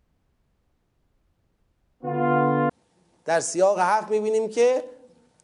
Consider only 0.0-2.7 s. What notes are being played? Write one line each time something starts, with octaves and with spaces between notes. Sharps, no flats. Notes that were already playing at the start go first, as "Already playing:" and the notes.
D3 B3 F4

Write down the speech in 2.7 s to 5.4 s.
در سیاق هفت می‌بینیم که